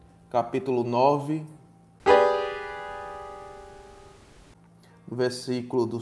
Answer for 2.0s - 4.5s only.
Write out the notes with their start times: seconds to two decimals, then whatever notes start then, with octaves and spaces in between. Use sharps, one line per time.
2.06 G4 G#4 B4 D5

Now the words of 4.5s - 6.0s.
versículo do